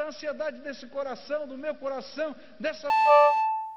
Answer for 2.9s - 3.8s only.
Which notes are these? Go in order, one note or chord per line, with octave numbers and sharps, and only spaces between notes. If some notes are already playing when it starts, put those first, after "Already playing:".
Already playing: A5
D5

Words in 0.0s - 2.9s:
a ansiedade desse coração, do meu coração, dessa